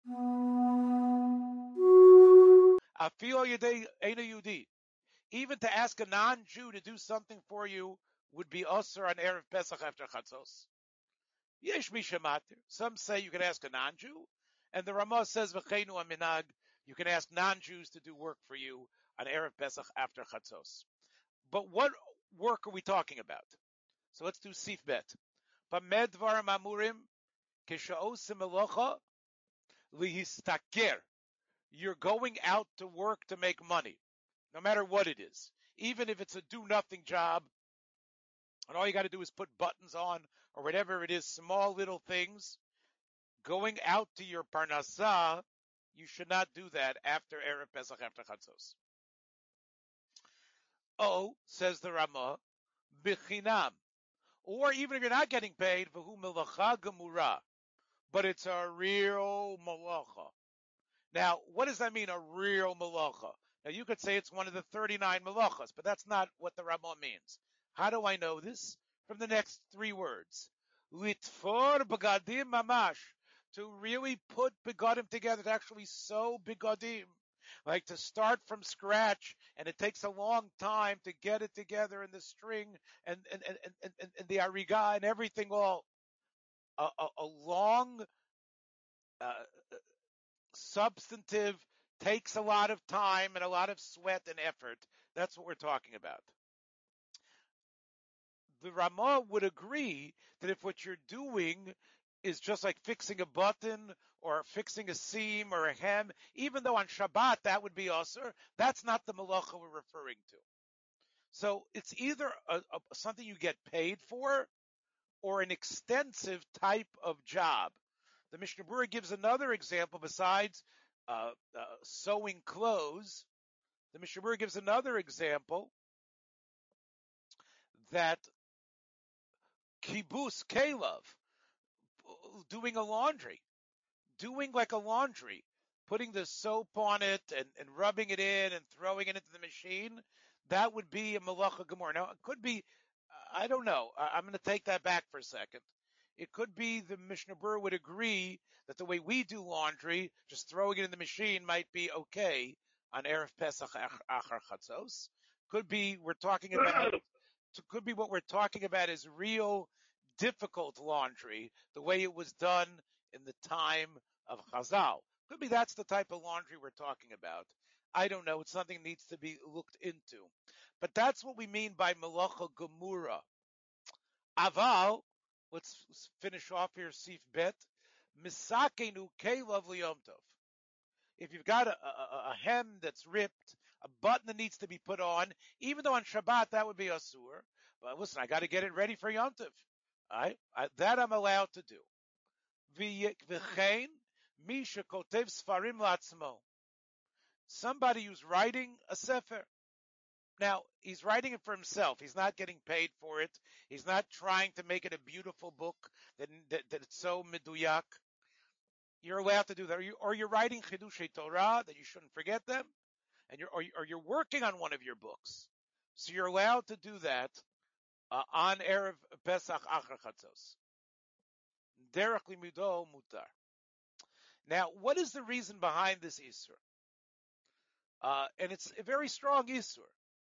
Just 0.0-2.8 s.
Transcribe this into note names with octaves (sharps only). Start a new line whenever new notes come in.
B3
F#4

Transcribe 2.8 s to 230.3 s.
Afilo yedei ena yudi even to ask a non-Jew to do something for you would be usher on Erev Pesach after Chatzos. Yesh mishamatir. Some say you can ask a non-Jew, and the Ramah says v'cheinu aminag. You can ask non-Jews to do work for you on Erev Pesach after Chatzos. But what work are we talking about? So let's do Sif Bet. Lihistaker. You're going out to work to make money no matter what it is. Even if it's a do nothing job, and all you got to do is put buttons on or whatever it is, small little things, going out to your parnasah, you should not do that after Erev Pesach, after Chatzos. Oh, says the Ramah, bichinam. Or even if you're not getting paid, v'hu melacha gemura, but it's a real malacha. Now, what does that mean, a real malacha? Now you could say it's one of the 39 malachas, but that's not what the Ramah means. How do I know this? From the next three words. Litfor begadim mamash. To really put begadim together, to actually sew begadim. Like to start from scratch, and it takes a long time to get it together in the string and, and, and, and, and, the ariga and everything all. A, a, a long, uh, substantive takes a lot of time and a lot of sweat and effort. That's what we're talking about. The Ramah would agree that if what you're doing is just like fixing a button or fixing a seam or a hem, even though on Shabbat that would be usher, that's not the malacha we're referring to. So it's either a, a, something you get paid for or an extensive type of job. The Mishnah Berurah gives another example besides uh, uh, sewing clothes. The Mishnah Berurah gives another example that kibus kelev, doing a laundry, doing like a laundry, putting the soap on it and, and rubbing it in and throwing it into the machine, that would be a malacha gemor. Now it could be, I don't know. I, am going to take that back for a second. It could be the Mishnah Berurah would agree that the way we do laundry, just throwing it in the machine might be okay on Erev Pesach Achar Chatzos. Could be we're talking about, could be what we're talking about is real difficult laundry, the way it was done in the time of Chazal. Could be that's the type of laundry we're talking about. I don't know. It's something that needs to be looked into. But that's what we mean by Malacha Gemura. Aval, let's finish off here, Sif Bet. Misakenu Kelev Liyomtov. If you've got a, a, a, hem that's ripped, a button that needs to be put on, even though on Shabbat that would be asur, but listen, I got to get it ready for Yom Tov. I, that I'm allowed to do. V'chein misha kotev sfarim latzmo. Somebody who's writing a sefer. Now, he's writing it for himself. He's not getting paid for it. He's not trying to make it a beautiful book that, that, that it's so meduyak. You're allowed to do that. Or, you, or you're writing Chidushei Torah, that you shouldn't forget them. And you're, or, or you're working on one of your books. So you're allowed to do that uh, on Erev Pesach Achar Chatzos. Derech Limido Mutar. Now, what is the reason behind this Isur? Uh, and it's a very strong Isur.